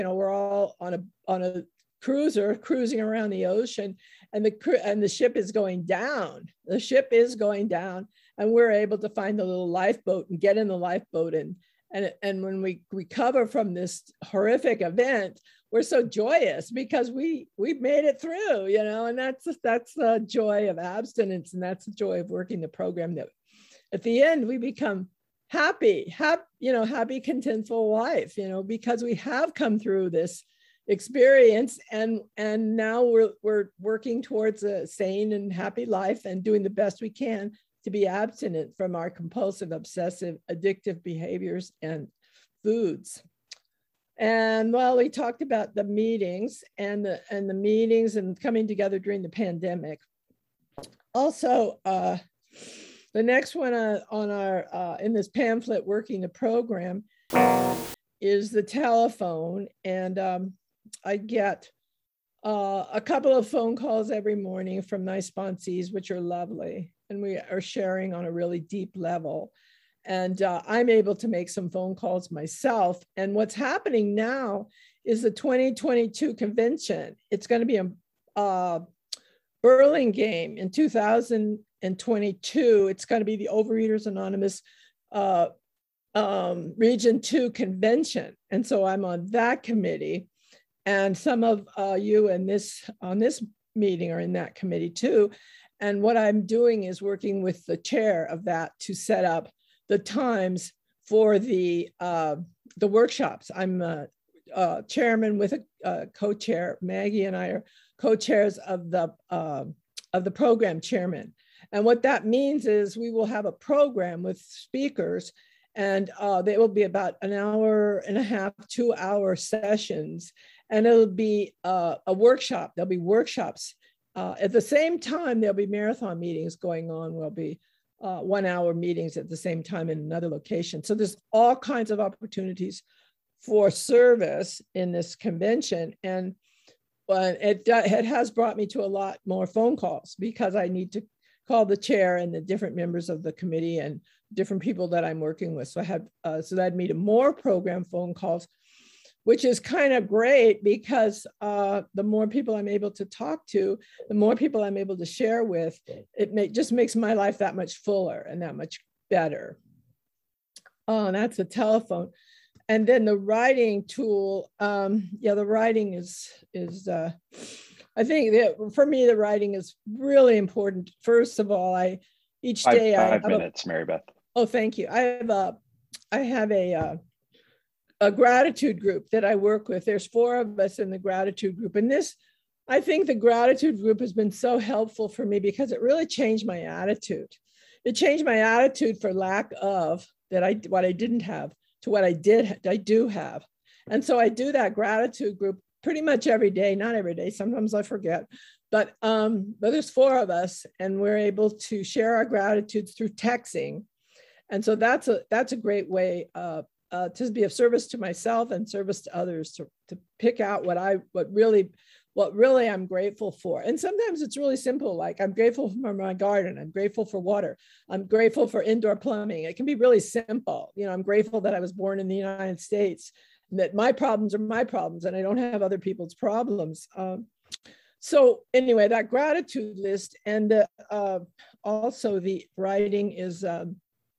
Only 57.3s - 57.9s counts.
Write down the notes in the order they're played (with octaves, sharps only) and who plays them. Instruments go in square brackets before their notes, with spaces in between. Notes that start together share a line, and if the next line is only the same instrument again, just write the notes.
[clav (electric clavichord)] E2 B2 F#3 A#3